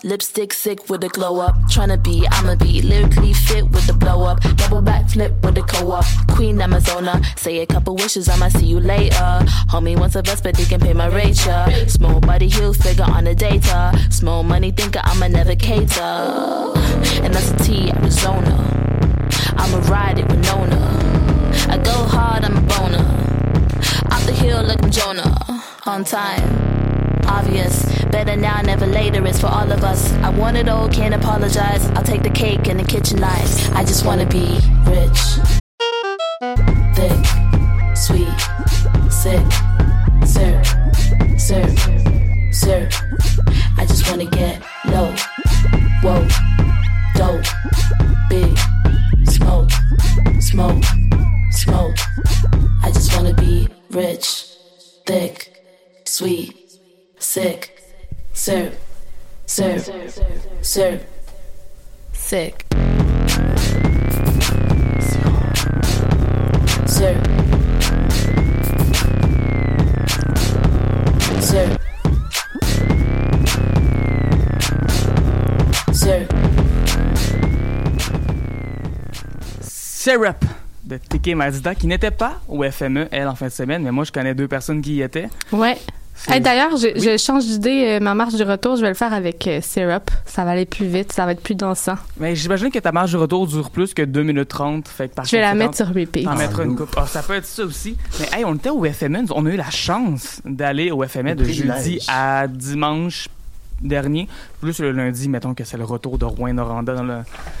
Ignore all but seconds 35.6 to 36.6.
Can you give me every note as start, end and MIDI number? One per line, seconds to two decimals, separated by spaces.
35.80 35.91 70
35.92 36.02 70
36.03 36.14 67
36.19 36.34 76
36.42 36.54 59